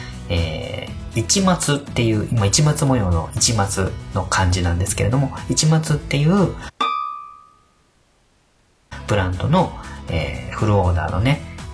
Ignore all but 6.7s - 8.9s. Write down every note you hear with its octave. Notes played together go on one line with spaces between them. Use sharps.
D6 D#6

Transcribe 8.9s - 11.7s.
ブランドの、えー、フルオーダーのね、